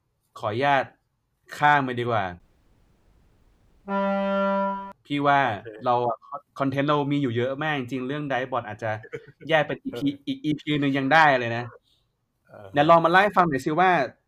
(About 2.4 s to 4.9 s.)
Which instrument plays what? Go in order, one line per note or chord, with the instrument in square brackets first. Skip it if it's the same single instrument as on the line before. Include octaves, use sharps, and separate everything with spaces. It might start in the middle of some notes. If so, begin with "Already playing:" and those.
[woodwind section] G3